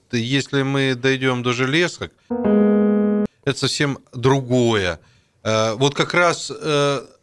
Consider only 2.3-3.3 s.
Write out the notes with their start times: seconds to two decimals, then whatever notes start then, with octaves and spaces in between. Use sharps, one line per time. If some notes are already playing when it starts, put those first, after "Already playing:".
Already playing: A#3 B3
2.44 G#3